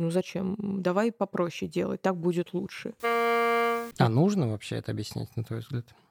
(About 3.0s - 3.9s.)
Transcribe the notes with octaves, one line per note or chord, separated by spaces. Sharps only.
A#3